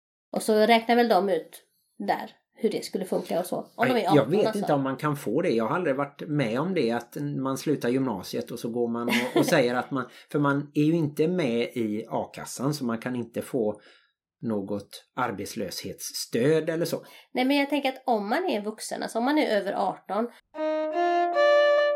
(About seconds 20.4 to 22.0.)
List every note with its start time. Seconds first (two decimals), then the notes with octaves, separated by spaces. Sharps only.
20.56 D#4
20.94 F4
21.35 D5